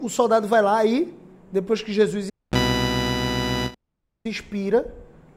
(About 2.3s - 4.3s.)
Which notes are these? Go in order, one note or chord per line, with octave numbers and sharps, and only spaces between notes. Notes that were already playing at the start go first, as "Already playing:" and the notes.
C2 B2 B5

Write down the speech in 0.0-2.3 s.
o soldado vai lá e, depois que Jesus